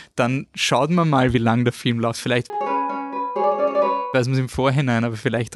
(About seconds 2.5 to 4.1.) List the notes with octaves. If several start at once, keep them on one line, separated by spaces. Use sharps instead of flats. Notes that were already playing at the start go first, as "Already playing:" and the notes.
Already playing: G#4
C#5
C#4 B4
C#4
B4
G#4 C#5
D5
C#5
C#4 D5
C#5
D5
B4 C#5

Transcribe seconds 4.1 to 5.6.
weiß man es im Vorhinein, aber vielleicht